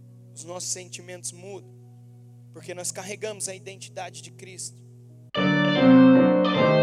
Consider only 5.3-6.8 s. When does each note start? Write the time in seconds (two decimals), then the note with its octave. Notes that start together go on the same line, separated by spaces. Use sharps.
5.36 D3 F#3 A#3 D5
5.65 D5
5.75 C3 F#3 C4 F#4 C5
6.15 F#3 A#3 D4 F#4
6.44 D5
6.55 D#3 A3 D#4 G4 C5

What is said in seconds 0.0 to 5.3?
os nossos sentimentos mudam, porque nós carregamos a identidade de Cristo